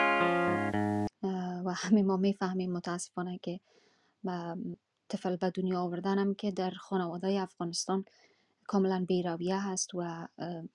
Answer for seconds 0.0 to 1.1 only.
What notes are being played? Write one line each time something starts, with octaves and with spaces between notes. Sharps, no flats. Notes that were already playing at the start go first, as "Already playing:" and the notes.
Already playing: G#3 C#4 F4
F3
G#2
G#2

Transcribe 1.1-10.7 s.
و همه ما می‌فهمیم متاسفانه که طفل به دنیا آوردنم که در خانواده افغانستان کاملا بیرویه هست و